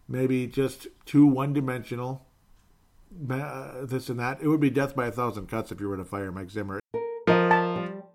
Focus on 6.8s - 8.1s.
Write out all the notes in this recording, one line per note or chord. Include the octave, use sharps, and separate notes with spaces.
A#4
F3 A#4 D#5
A5
G3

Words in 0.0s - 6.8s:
Maybe just too one dimensional this and that. It would be death by a thousand cuts if you were to fire Mike Zimmer.